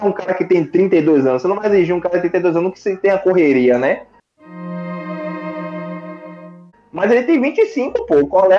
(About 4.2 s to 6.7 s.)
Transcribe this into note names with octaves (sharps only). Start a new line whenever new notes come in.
F3 D#4 C5 D#5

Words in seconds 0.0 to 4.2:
é um cara que tem 32 anos. Você não vai exigir um cara de 32 anos que você tenha correria, né?